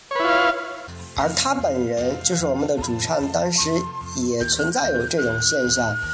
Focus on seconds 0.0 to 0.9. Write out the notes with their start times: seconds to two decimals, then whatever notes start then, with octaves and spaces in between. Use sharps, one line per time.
0.11 C#5
0.15 B4
0.20 E4
0.24 F4
0.29 F5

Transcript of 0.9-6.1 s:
而他本人就是我们的主唱，当时也存在有这种现象，